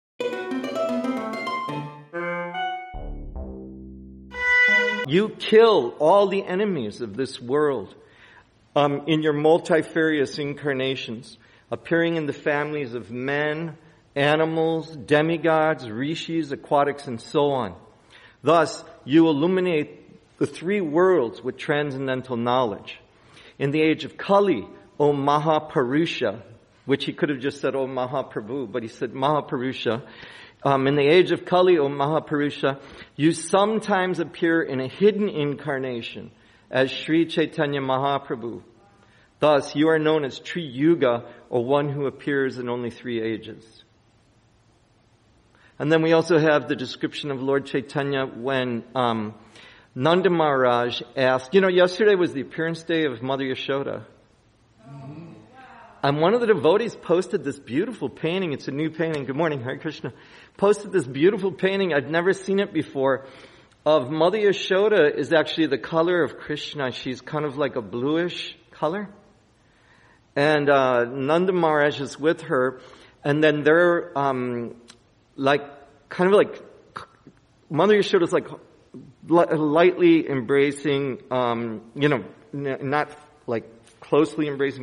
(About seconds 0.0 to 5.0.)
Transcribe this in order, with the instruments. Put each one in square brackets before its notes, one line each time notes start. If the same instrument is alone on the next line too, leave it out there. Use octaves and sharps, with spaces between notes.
[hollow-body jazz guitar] B4
F#4
C4
D5
E5
B3
C4
A3
F5
C6
D3
[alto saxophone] F3
F#5
[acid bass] D1
C2
[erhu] B4
[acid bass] G#3